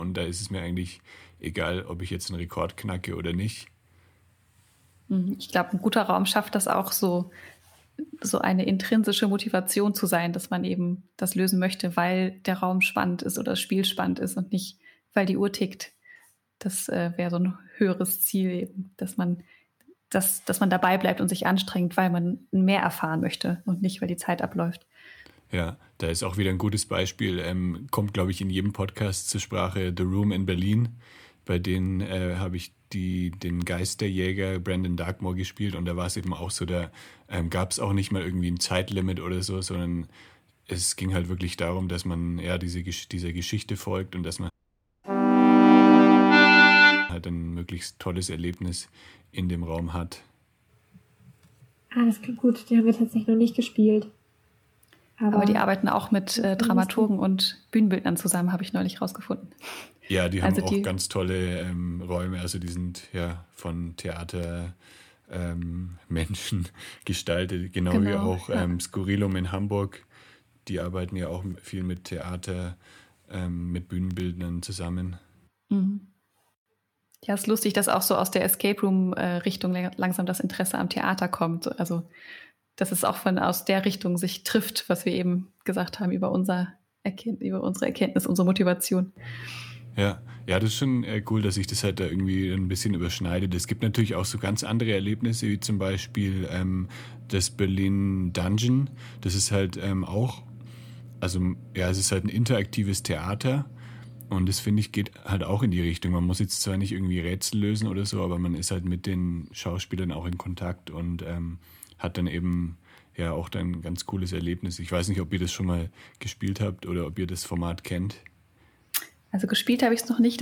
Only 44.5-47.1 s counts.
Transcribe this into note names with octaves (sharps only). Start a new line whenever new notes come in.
G3 B3 D#4
D4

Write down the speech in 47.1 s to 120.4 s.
halt ein möglichst tolles Erlebnis in dem Raum hat. Ah, das klingt gut. Die haben wir tatsächlich noch nicht gespielt. Aber, Aber die arbeiten auch mit äh, Dramaturgen und Bühnenbildnern zusammen, habe ich neulich rausgefunden. Ja, die haben also die, auch ganz tolle ähm, Räume. Also die sind ja von Theater ähm, Menschen gestaltet. Genau, genau wie auch ja. ähm, Skurrilum in Hamburg. Die arbeiten ja auch viel mit Theater, ähm, mit Bühnenbildnern zusammen. Mhm. Ja, es ist lustig, dass auch so aus der Escape Room-Richtung äh, langsam das Interesse am Theater kommt. Also dass es auch von aus der Richtung sich trifft, was wir eben gesagt haben über unser Erkennt, über unsere Erkenntnis, unsere Motivation. Ja, ja, das ist schon äh, cool, dass sich das halt da irgendwie ein bisschen überschneidet. Es gibt natürlich auch so ganz andere Erlebnisse, wie zum Beispiel ähm, das Berlin Dungeon. Das ist halt ähm, auch, also ja, es ist halt ein interaktives Theater. Und das finde ich geht halt auch in die Richtung. Man muss jetzt zwar nicht irgendwie Rätsel lösen oder so, aber man ist halt mit den Schauspielern auch in Kontakt und ähm, hat dann eben ja auch dann ein ganz cooles Erlebnis. Ich weiß nicht, ob ihr das schon mal gespielt habt oder ob ihr das Format kennt. Also gespielt habe ich es noch nicht.